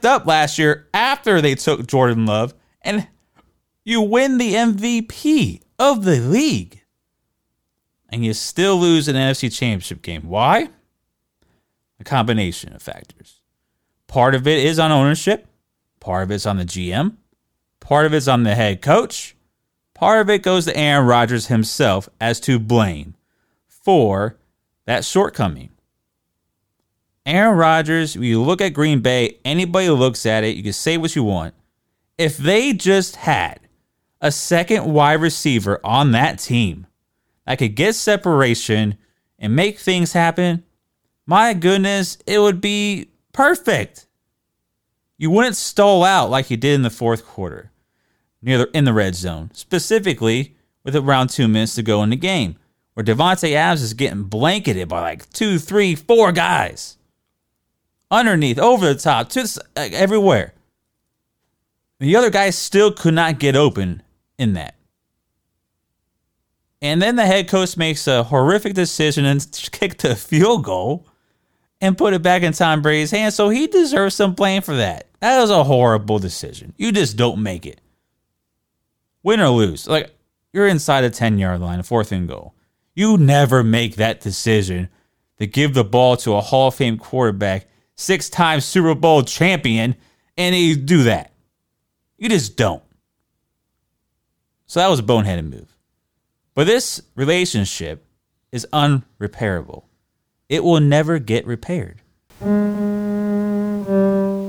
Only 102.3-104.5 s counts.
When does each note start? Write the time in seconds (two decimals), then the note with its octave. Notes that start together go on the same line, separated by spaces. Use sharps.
102.43 G#3
102.79 G#3
103.85 G3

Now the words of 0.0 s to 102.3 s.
up last year after they took Jordan Love, and you win the MVP of the league. And you still lose an NFC championship game. Why? A combination of factors. Part of it is on ownership, part of it's on the GM, part of it's on the head coach, part of it goes to Aaron Rodgers himself as to blame for that shortcoming. Aaron Rodgers, you look at Green Bay, anybody looks at it, you can say what you want. If they just had a second wide receiver on that team that could get separation and make things happen, my goodness, it would be perfect. You wouldn't stall out like you did in the fourth quarter, near the, in the red zone, specifically with around two minutes to go in the game, where Davante Adams is getting blanketed by like two, three, four guys underneath, over the top, just like, everywhere. The other guy still could not get open in that. And then the head coach makes a horrific decision and kick a field goal and put it back in Tom Brady's hands. So he deserves some blame for that. That was a horrible decision. You just don't make it. Win or lose. Like you're inside the 10 yard line, a fourth and goal. You never make that decision to give the ball to a Hall of Fame quarterback six time Super Bowl champion, and you do that. You just don't. So that was a boneheaded move. But this relationship is unrepairable. It will never get repaired.